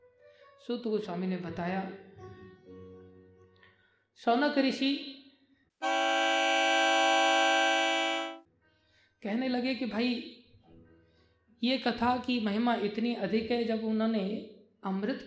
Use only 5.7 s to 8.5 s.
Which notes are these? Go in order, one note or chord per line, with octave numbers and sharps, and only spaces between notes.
C#4 E4 G5